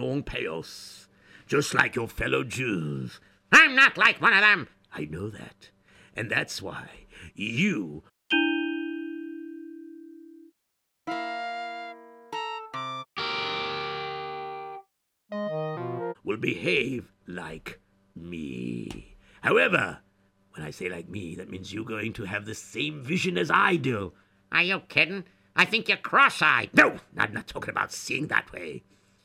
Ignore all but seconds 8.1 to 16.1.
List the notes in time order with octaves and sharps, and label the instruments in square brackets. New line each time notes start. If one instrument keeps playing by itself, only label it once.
[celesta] D4 E4 G6 D#7 F7 G7
[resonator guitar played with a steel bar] A#3 E4 [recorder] F5
[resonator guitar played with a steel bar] A4 [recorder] A#5
[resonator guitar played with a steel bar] C3 [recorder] D6
[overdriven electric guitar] G4 A#4
[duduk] G#3 [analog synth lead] D#5
[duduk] D#3
[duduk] B2 [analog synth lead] F3
[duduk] A#4